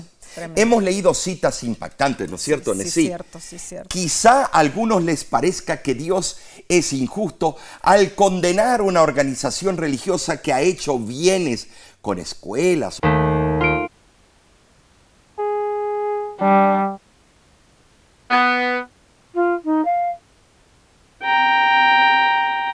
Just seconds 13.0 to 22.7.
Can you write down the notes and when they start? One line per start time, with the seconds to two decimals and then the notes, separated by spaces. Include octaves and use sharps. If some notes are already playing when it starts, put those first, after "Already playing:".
13.03 D#2 A3
13.61 F4 D7
15.39 G#4
16.41 G3 D4
18.31 B3
19.34 F4
19.64 D#4
19.85 F5
21.23 G5 A#5